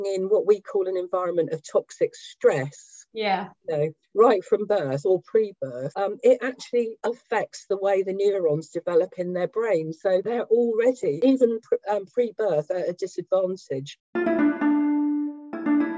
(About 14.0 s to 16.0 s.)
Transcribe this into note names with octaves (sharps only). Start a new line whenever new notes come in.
F4
E4
D4
D4
E4
D4
E4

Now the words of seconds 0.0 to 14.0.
in what we call an environment of toxic stress, yeah. You know, right from birth or pre-birth um, it actually affects the way the neurons develop in their brain. So they're already even um, pre-birth at a disadvantage